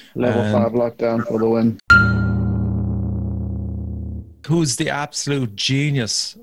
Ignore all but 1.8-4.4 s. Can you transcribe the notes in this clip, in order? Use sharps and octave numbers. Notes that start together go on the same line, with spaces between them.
D#2 A2 G3 F6